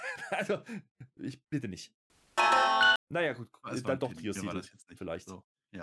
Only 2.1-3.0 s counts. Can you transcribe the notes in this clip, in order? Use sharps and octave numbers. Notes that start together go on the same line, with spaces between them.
A3 A#3 G#5
A3 C4
F#6 F#7